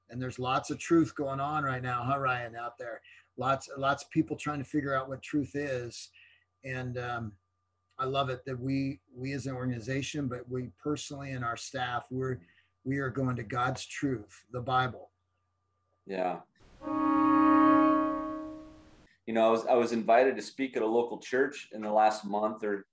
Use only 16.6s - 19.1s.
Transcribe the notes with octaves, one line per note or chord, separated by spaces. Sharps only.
C#4 D#4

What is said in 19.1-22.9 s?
you know, I was I was invited to speak at a local church in the last month or,